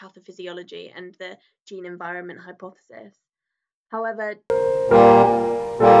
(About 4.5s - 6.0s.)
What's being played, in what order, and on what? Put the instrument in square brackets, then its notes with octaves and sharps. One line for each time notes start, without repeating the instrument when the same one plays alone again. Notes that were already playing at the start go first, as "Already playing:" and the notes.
Already playing: [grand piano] A#4 C5
[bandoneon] A#2 G3 A#3 [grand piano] A#4
[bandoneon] A#2 G3 A#3 [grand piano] A4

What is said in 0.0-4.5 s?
pathophysiology and the gene environment hypothesis. However,